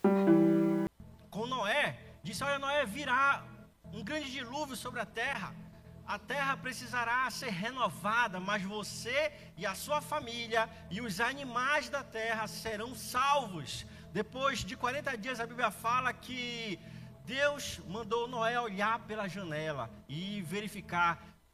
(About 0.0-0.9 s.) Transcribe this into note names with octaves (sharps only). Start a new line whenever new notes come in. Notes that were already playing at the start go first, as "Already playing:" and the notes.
G3
E3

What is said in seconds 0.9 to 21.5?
com Noé, disse: Olha, Noé, virá um grande dilúvio sobre a terra. A terra precisará ser renovada, mas você e a sua família e os animais da terra serão salvos. Depois de 40 dias, a Bíblia fala que Deus mandou Noé olhar pela janela e verificar